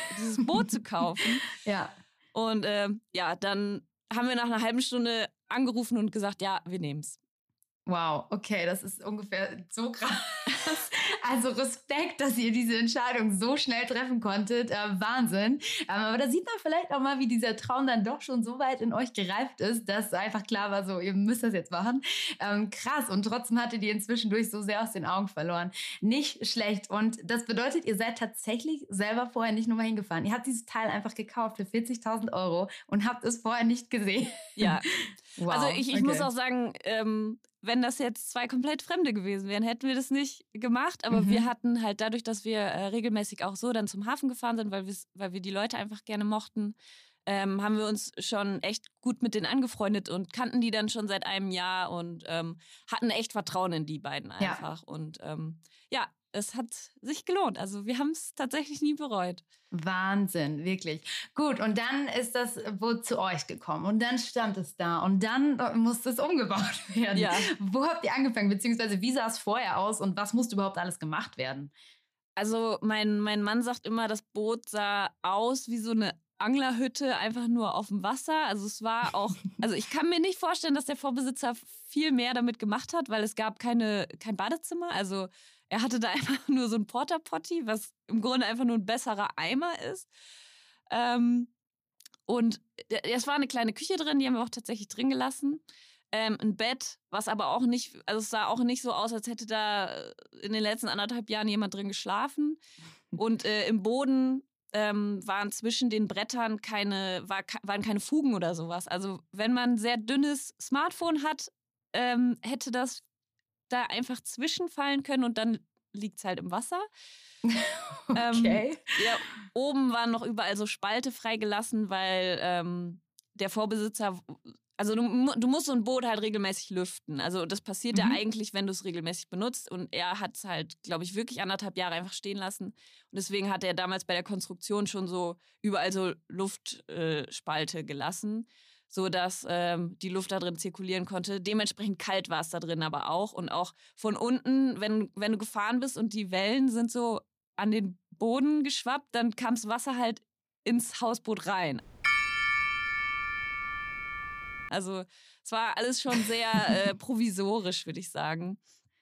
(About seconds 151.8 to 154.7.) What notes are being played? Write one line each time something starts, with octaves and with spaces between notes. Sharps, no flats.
D6 F6 A6 C#7 D7